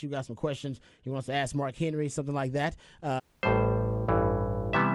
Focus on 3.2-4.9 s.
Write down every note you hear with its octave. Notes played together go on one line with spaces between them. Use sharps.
A1 A2 G3 C5
A1 G2 E3
C3 E3 G3 B3 E5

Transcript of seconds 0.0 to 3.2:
You got some questions you want us to ask Mark Henry, something like that,